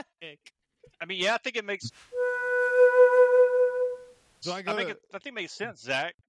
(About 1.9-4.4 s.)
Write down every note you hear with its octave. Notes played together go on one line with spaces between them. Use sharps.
B4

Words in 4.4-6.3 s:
So I I, think to- it, I think it makes sense, Zach.